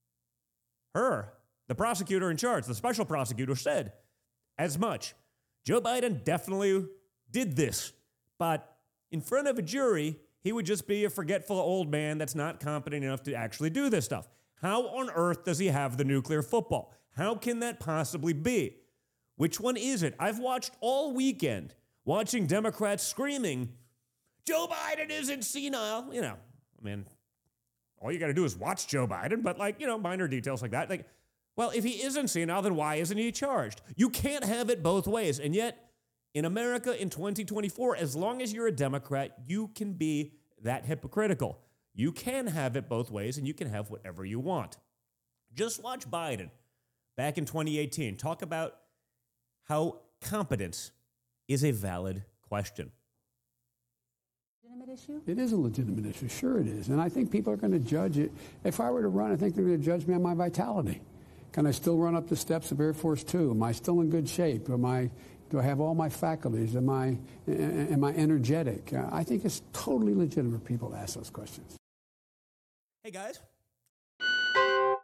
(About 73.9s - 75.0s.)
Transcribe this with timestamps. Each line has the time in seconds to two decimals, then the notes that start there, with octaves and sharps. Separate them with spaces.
74.22 F#6
74.55 G4 C5 C#6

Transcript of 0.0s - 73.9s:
Hur, the prosecutor in charge, the special prosecutor, said as much. Joe Biden definitely did this, but in front of a jury, he would just be a forgetful old man that's not competent enough to actually do this stuff. How on earth does he have the nuclear football? How can that possibly be? Which one is it? I've watched all weekend watching Democrats screaming, Joe Biden isn't senile. You know, I mean, all you got to do is watch Joe Biden, but like, you know, minor details like that. Like, well, if he isn't senile, then why isn't he charged? You can't have it both ways. And yet, in America in 2024, as long as you're a Democrat, you can be that hypocritical. You can have it both ways and you can have whatever you want. Just watch Biden back in 2018 talk about how competence is a valid question. Legitimate issue? It is a legitimate issue. Sure, it is. And I think people are going to judge it. If I were to run, I think they're going to judge me on my vitality. Can I still run up the steps of Air Force Two? Am I still in good shape? Am I, do I have all my faculties? Am I, am I energetic? Uh, I think it's totally legitimate people to ask those questions. Hey guys,